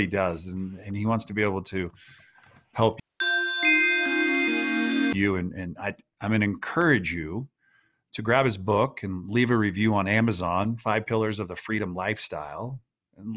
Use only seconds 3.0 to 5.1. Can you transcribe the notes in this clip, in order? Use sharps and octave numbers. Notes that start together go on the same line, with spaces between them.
F4 G6
D#4 C7 D#7
C#4 G6
A#3 C7 D#7
G6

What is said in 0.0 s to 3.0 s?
he does. And and he wants to be able to help